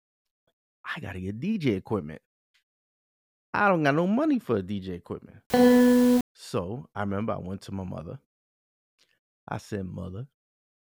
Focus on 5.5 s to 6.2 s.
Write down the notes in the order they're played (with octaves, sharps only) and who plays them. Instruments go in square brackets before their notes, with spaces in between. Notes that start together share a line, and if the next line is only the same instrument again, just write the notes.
[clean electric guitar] B3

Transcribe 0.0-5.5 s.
I gotta get DJ equipment. I don't got no money for DJ equipment.